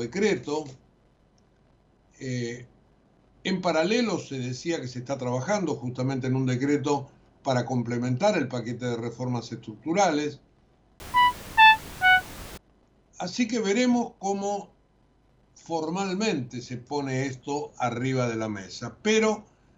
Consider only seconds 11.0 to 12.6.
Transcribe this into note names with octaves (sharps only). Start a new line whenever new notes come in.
B5
A5
F#5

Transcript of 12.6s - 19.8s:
Así que veremos cómo formalmente se pone esto arriba de la mesa, pero